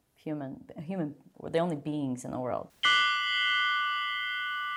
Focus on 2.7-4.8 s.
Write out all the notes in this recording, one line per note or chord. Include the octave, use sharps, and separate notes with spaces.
D6 F#6 B6 C7 F#7 G7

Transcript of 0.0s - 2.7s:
human human we're the only beings in the world.